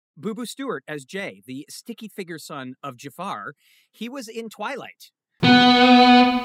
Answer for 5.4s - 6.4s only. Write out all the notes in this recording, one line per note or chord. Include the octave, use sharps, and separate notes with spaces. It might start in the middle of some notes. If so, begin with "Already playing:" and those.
B3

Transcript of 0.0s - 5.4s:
Booboo Stewart as Jay, the sticky figure son of Jafar, he was in Twilight.